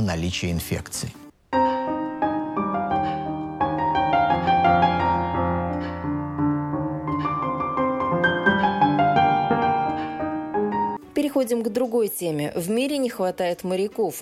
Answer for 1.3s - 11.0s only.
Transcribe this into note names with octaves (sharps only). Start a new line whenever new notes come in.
C4 A#5
D#4
D#4 G#5
G3 D6
F5
D#2 G5
D#4
D#2 G#5
A#5
D#2 G5
F5
F2 G#5
G5
F2 F5
G#5
F2 A#5
F2
D4
D3
D3
D#2
D3 C6
D6
C4 C6
D6
C4 C6
C6
F3
G6
G3 G6
G#5
D3 G#5
F5
A#3 G5
A#3
G5
D#4
D#4
G#3 G#5
A#5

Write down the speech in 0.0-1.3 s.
наличие инфекции.